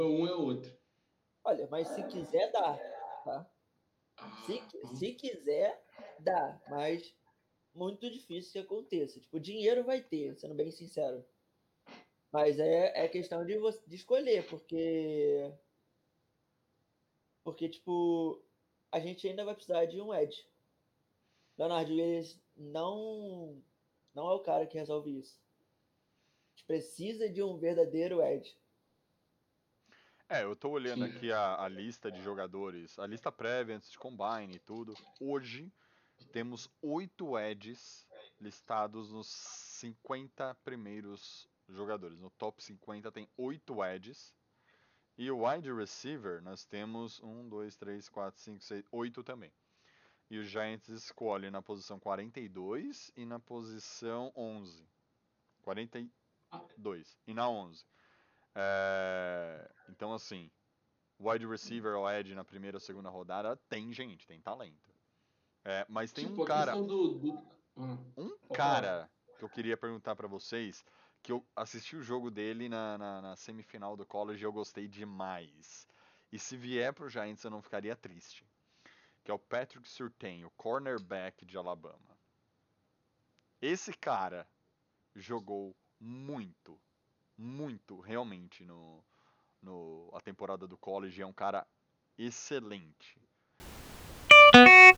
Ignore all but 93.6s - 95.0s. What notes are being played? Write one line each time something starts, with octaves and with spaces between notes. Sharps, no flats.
D5
B3
F#4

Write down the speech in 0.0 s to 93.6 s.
é um é outro. Olha, mas se quiser, dá, tá? Se, se quiser, dá, mas muito difícil que aconteça. Tipo, dinheiro vai ter, sendo bem sincero. Mas é, é questão de, você, de escolher, porque. Porque, tipo, a gente ainda vai precisar de um Edge. Leonardo Williams não, não é o cara que resolve isso. A gente precisa de um verdadeiro Edge. É, eu tô olhando Sim. aqui a, a lista de jogadores, a lista prévia antes de combine e tudo. Hoje temos oito edges listados nos 50 primeiros jogadores. No top 50 tem oito edges. E o wide receiver nós temos um, dois, três, quatro, cinco, seis, oito também. E o Giants escolhe na posição 42 e na posição 11. 42 e na 11. É, Então, assim, wide receiver ou edge na primeira ou segunda rodada tem gente, tem talento. É, mas tem Tipo, um cara, do. do... Ah, um cara que eu queria perguntar pra vocês, que eu assisti o jogo dele na, na, na semifinal do college e eu gostei demais. E se vier pro Giants eu não ficaria triste. Que é o Patrick Surtain, o cornerback de Alabama. Esse cara jogou muito, muito realmente no, no a temporada do college. É um cara excelente.